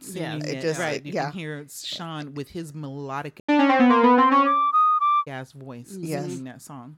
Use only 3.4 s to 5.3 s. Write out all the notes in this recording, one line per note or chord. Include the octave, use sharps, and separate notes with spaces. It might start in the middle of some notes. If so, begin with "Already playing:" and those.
D4
C#4
C4
B3
A#3 C6
B3 B5
C4 C6
C#4 C#6
D6
D#6
D6